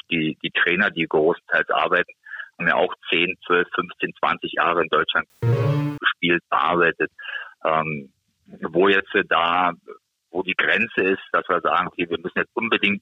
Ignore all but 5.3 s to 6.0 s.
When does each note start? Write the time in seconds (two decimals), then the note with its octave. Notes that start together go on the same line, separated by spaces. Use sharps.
5.42 A#2
5.53 C#3
5.63 D3